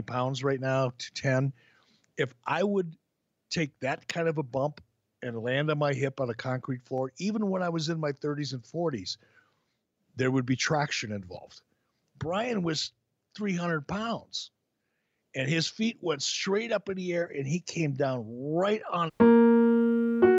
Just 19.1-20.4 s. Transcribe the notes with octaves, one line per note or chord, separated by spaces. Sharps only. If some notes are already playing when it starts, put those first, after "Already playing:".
A#3
F#4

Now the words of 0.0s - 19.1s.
pounds right now, 210. If I would take that kind of a bump and land on my hip on a concrete floor, even when I was in my 30s and 40s, there would be traction involved. Brian was 300 pounds and his feet went straight up in the air and he came down right on